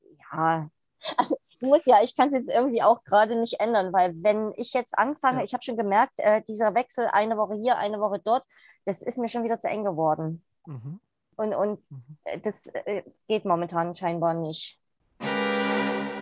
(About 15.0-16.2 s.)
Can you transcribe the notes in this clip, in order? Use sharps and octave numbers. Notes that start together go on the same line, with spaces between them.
C#3 G#3 G4 A#4 B4